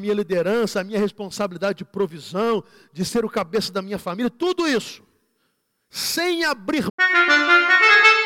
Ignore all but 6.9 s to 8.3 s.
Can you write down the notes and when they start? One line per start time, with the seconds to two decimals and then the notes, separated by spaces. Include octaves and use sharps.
6.99 F#4
7.14 F4
7.29 D4
7.48 F4
7.69 F#4
7.82 A4
7.89 G#4
8.04 A4